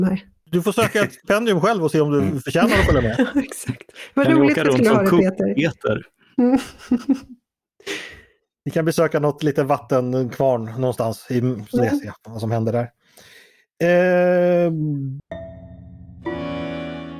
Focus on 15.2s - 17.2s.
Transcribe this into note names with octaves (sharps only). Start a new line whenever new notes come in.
D1 B1 F2 E5
E2 E3 C#4 F4 F#4 D5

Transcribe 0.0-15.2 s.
här. Du får söka ett stipendium själv och se om du mm. förtjänar att följa med. Exakt. Vad roligt att skulle ha det Peter. Peter. Mm. Vi kan besöka något litet vattenkvarn någonstans i Suecia, mm. vad som händer där. Eh,